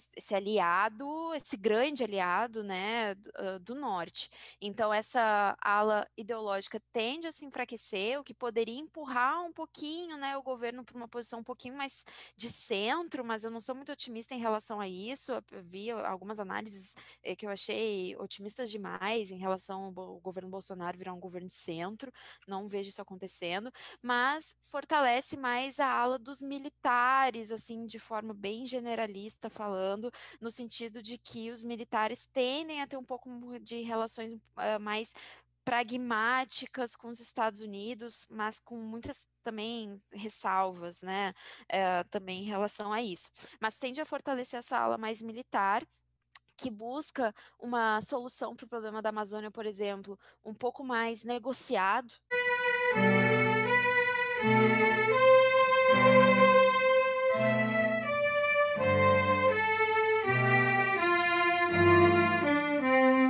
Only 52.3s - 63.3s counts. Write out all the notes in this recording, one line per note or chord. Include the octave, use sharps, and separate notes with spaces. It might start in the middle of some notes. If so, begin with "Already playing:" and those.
Already playing: B4
B2 G3 A4
B4
B2 A3 A4
C5
B2 G3
B2 A3 E5
D5
G2 D3 A3 C5
A4
B2 A3 G4
F4
G2 E3 A3 F4
D4
C4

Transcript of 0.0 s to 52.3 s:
esse aliado, esse grande aliado, né, do, norte. Então essa ala ideológica tende a se enfraquecer, o que poderia empurrar um pouquinho, né, o governo para uma posição um pouquinho mais de centro, mas eu não sou muito otimista em relação a isso. Eu vi algumas análises eh, que eu achei otimistas demais em relação ao governo Bolsonaro virar um governo de centro. Não vejo isso acontecendo, mas fortalece mais a ala dos militares, assim, de forma forma bem generalista falando, no sentido de que os militares tendem a ter um pouco de relações uh, mais pragmáticas com os Estados Unidos, mas com muitas também ressalvas, né, uh, também em relação a isso. Mas tende a fortalecer essa ala mais militar que busca uma solução para o problema da Amazônia, por exemplo, um pouco mais negociado,